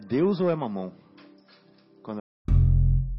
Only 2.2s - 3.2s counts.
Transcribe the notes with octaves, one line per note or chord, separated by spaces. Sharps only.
F1